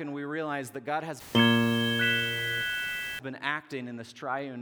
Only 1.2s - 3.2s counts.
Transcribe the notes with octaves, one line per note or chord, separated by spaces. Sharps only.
A#2 G#6 C#7 E7 G7
F#6 B6 E7 G7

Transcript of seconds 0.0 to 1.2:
and we realize that God has